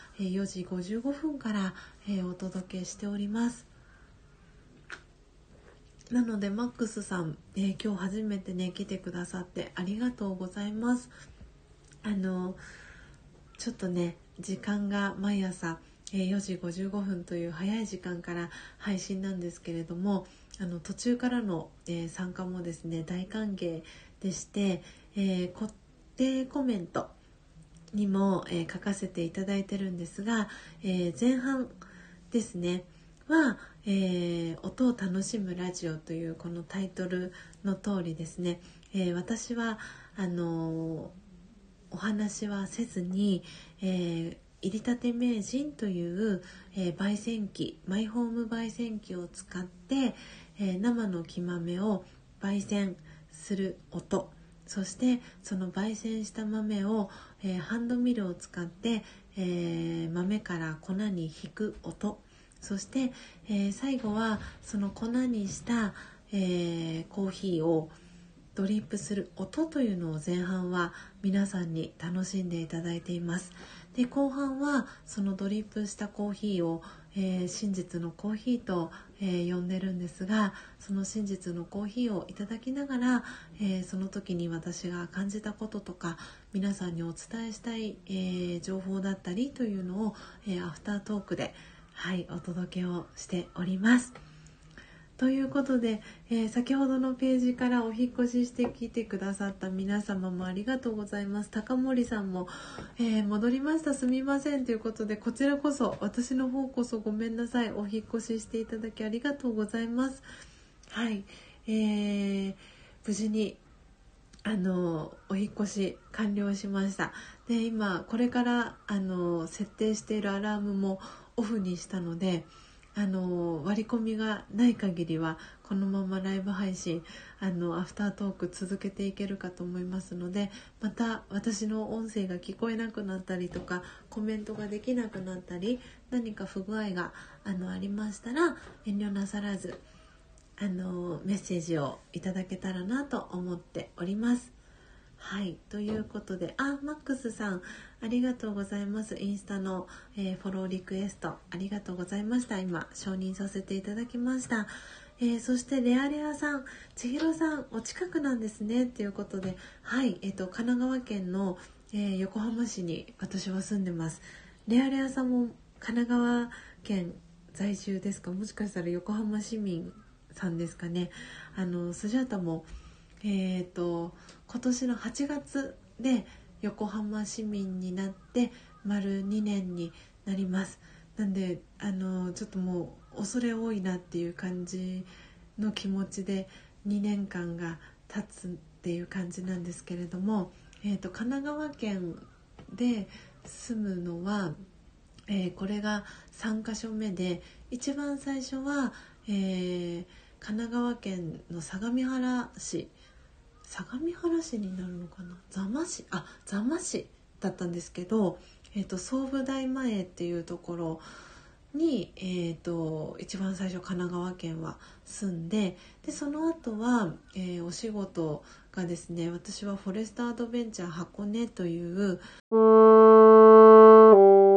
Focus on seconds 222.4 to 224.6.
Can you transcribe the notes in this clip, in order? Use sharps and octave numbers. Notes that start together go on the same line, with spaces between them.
A3
G3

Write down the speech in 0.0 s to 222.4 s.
え4時55分から、えお届けしております。なのでマックスさん、え今日初めてね来てくださってありがとうございます。あのちょっとね時間が毎朝 え4時55分という早い時間から配信なんですけれども あの途中からの、え、参加もですね大歓迎でして、えー、固定コメントにも、え、書かせていただいてるんですが、え前半ですねは、え音を楽しむラジオ」というこのタイトルの通りですね、え私はあのお話はせずに、え入りたて名人という、えー、焙煎機マイホーム焙煎機を使って、えー、生の木豆を焙煎する音。そしてその焙煎した豆を、えー、ハンドミルを使って、え豆から粉に引く音。そして、え最後はその粉にした、えコーヒーをドリップする音というのを前半は皆さんに楽しんでいただいています。で後半はそのドリップしたコーヒーを、えー、真実のコーヒーと、えー、呼んでるんですがその真実のコーヒーをいただきながら、えー、その時に私が感じたこととか皆さんにお伝えしたい、え情報だったりというのを、えアフタートークで、はい、お届けをしております。ということで、えー、先ほどのページからお引越ししてきてくださった皆様もありがとうございます。高森さんも、えー、戻りましたすみませんということで、こちらこそ、私の方こそごめんなさい。お引越ししていただきありがとうございます。はい。えー、無事にあのお引越し完了しましたで今これからあの設定しているアラームもオフにしたのであの割り込みがない限りはこのままライブ配信あのアフタートーク続けていけるかと思いますのでまた私の音声が聞こえなくなったりとかコメントができなくなったり何か不具合があのありましたら遠慮なさらずあのメッセージをいただけたらなと思っております。はい。ということで、あ、マックスさん、ありがとうございます。インスタの、えー、フォローリクエスト、ありがとうございました。今、承認させていただきました。えー、そしてレアレアさん、千尋さん、お近くなんですね。ということで、はい、えっ、ー、と、神奈川県の、え、横浜市に私は住んでます。レアレアさんも神奈川県在住ですか？もしかしたら横浜市民さんですかね？あの、スジャータも、えっ、ー、と 今年の8月で 横浜市民になって 丸2年に なります。なんであのちょっともう恐れ多いなっていう感じの気持ちで 2年間が経つっていう感じなんですけれども、えーと、神奈川県で住むのは、えー、これが3か所目で一番最初は、えー、神奈川県の相模原市相模原市になるのかな？座間市？あ座間市だったんですけど、えーと、総武大前っていうところに、えーと、一番最初神奈川県は住んででその後は、えー、お仕事がですね私はフォレストアドベンチャー箱根という